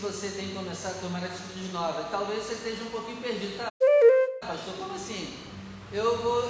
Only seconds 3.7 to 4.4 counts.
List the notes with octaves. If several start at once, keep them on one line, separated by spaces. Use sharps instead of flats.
C5
D5
A#4
C5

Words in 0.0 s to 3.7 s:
você tem que começar a tomar atitudes novas. Talvez você esteja um pouquinho perdido, tá,